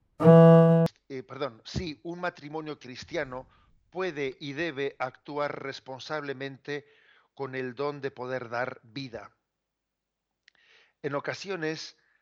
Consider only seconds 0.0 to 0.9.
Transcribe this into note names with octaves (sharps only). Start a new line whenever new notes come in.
E3